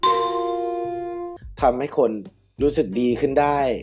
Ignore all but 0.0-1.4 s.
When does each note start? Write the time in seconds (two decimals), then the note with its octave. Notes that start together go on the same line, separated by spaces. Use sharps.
0.03 F4 F#4 A#4 C6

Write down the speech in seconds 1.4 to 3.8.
ทำให้คนรู้สึกดีขึ้นได้